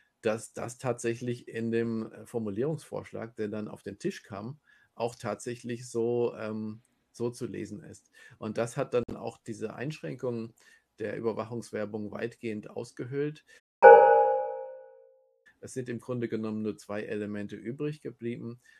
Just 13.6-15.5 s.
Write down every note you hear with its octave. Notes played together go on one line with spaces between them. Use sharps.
A#4 C5 D5 G#5 A#5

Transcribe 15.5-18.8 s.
Es sind im Grunde genommen nur zwei Elemente übrig geblieben,